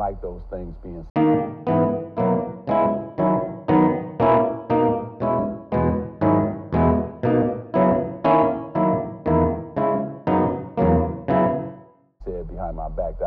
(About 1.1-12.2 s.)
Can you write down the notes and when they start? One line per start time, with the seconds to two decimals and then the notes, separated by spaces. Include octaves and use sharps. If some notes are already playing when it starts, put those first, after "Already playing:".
1.16 D#3 A#3 D#4
1.67 G#2 E3 B3
2.17 B2 F#3 A#3 E4
2.67 C#3 G#3 B3 E4
3.18 D#3 F#3 C#4 E4
3.68 D#3 F#3 B3 D#4
4.20 B2 A#3 C#4 E4
4.70 B2 A#3 D#4
5.20 B2 G#3 C#4 E4
5.72 E2 B2 G#3 B3
6.21 G#2 D#3 F#3 C#4 E4
6.73 E2 B2 G#3 B3 E4
7.23 B2 A#3 D#4
7.74 C#3 F#3 B3 E4
8.24 D#3 A#3 C#4 E4
8.75 D#3 F#3 A#3 E4
9.26 E2 D#3 A#3 E4
9.77 C#3 G#3 C#4 E4
10.27 F#2 C#3 F#3 B3 D#4
10.78 E2 C#3 F#3 A#3
11.28 C#3 F#3 B3 E4